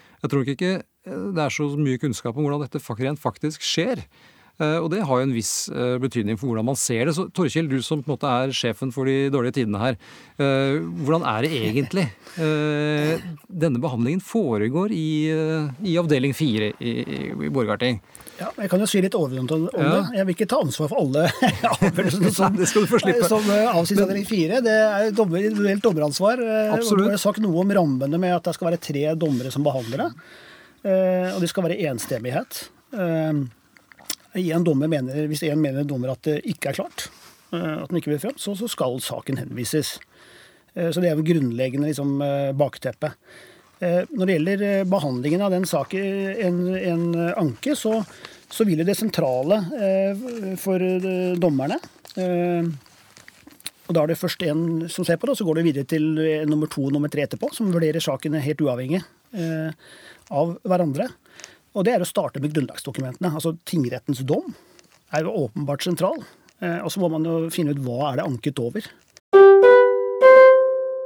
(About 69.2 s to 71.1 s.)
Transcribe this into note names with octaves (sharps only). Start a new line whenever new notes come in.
G4
B4
C5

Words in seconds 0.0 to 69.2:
jeg tror ikke det er så mye kunnskap om hvordan dette rent faktisk skjer. Eh, og det har jo en viss eh, betydning for hvordan man ser det. Så Torkjell, du som på en måte er sjefen for de dårlige tidene her. Eh, hvordan er det egentlig denne behandlingen foregår i, i avdeling fire i, i Borgarting? Ja, Jeg kan jo si litt overordnet om ja. det. Jeg vil ikke ta ansvar for alle avgjørelsene som, det skal du få slippe. som avsies avdeling fire. Det er dommer, individuelt dommeransvar. Absolutt. Du har sagt noe om rammene med at det skal være tre dommere som behandler det. Og det skal være enstemmighet en dommer mener, hvis en mener dommer at det ikke er klart, eh, at den ikke vil frem, så, så skal saken henvises. Eh, så det er jo grunnleggende liksom, eh, bakteppe. Når det gjelder behandlingen av den saken, en, en anke, så, så, vil jo det sentrale for dommerne og Da er det først en som ser på det, og så går det videre til nummer to og nummer tre etterpå, som vurderer sakene helt uavhengig av hverandre. Og det er å starte med grunnlagsdokumentene. Altså tingrettens dom er jo åpenbart sentral. Eh, og så må man jo finne ut hva er det anket over.